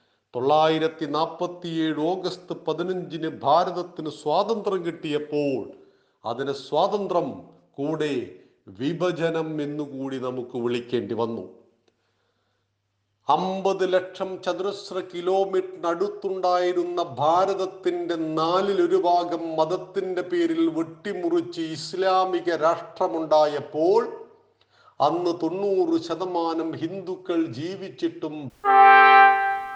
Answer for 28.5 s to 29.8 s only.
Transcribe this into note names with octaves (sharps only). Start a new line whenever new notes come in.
C4 G4 A4 G5